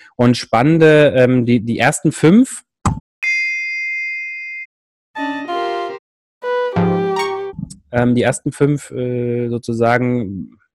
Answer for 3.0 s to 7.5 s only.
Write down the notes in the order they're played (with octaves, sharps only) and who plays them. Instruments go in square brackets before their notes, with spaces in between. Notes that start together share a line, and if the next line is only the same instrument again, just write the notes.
[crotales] C7 D#7
[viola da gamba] C#4 D4 D#5 [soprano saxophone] A5
[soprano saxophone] F4 [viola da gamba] G4 A#4 C5
[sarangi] B4
[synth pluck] G#2 F3 [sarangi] G4
[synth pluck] A#5 C#6